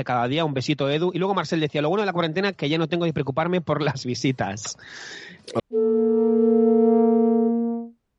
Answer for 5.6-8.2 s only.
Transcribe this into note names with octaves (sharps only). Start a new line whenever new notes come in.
A#3 A4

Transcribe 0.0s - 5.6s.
de cada día, un besito Edu, y luego Marcel decía, lo bueno de la cuarentena que ya no tengo que preocuparme por las visitas. Oh.